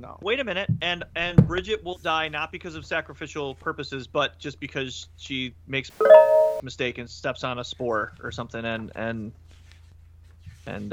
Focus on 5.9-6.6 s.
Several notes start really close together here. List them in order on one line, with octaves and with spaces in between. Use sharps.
A4 C#5 D#5 A#5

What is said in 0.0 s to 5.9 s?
though. Wait a minute, and and Bridget will die not because of sacrificial purposes, but just because she makes